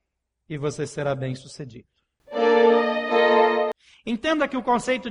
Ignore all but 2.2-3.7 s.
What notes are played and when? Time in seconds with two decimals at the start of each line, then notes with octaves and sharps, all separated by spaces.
2.33 A#3 D4 A4 D5
2.70 D#5
3.08 A#3 F4 A4 D#5